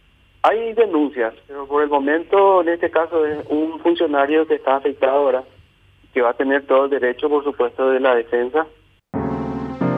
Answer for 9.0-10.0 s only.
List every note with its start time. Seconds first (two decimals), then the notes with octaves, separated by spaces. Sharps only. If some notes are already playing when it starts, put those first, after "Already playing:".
9.14 D#2 C#3 F#3 A3 C4
9.80 C3 F3 A#3 D4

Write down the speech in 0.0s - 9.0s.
Hay denuncias, pero por el momento, en este caso, es un funcionario que está afectado ahora, que va a tener todo el derecho, por supuesto, de la defensa.